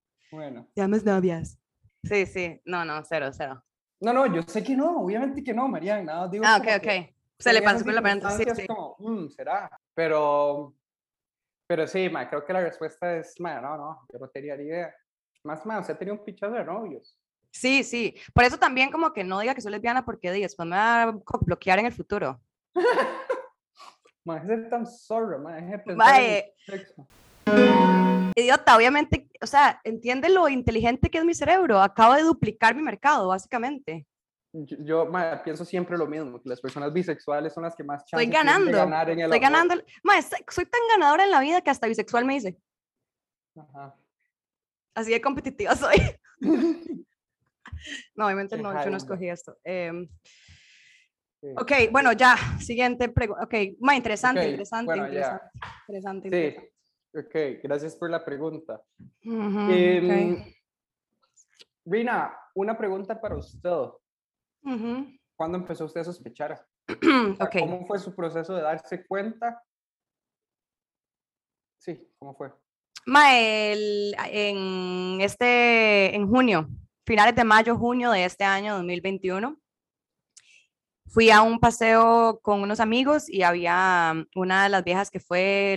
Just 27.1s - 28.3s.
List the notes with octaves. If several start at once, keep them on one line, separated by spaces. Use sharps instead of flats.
G#3
B3
F#3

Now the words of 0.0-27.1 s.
Bueno. Te amas novias. Sí, sí, no, no, cero, cero. No, no, yo sé que no, obviamente que no, Marian, nada, digo Ah, ok, que- ok. Se le pasó por la mente. Sí, sí. como, "Mm, será, pero, pero sí, ma, creo que la respuesta es, ma, no, no, yo no tenía ni idea. Más, ma, usted tenía un pichazo de novios. Sí, sí. Por eso también como que no diga que soy lesbiana porque después me va a bloquear en el futuro. Ma, deje de ser tan zorro, ma, deje de pensar Mae, en sexo.